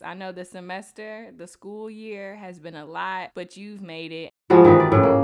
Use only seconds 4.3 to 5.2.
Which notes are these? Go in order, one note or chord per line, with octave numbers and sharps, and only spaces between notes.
F3 G3 G#3 F#4
D#3 E3 G3 D#4
D5
A2 C#3
A#3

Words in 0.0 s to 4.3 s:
I know the semester, the school year has been a lot, but you've made it